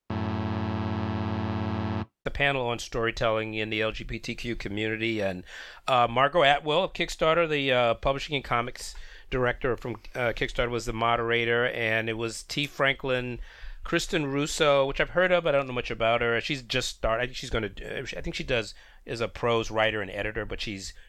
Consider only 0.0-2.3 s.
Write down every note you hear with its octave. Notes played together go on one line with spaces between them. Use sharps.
F#2 A2